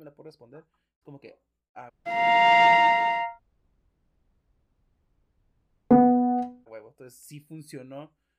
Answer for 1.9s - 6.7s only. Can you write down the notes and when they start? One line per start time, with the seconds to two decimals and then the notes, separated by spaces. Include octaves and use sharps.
2.10 F5 A#5
5.91 B3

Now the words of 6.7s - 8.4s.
huevo, entonces sí funcionó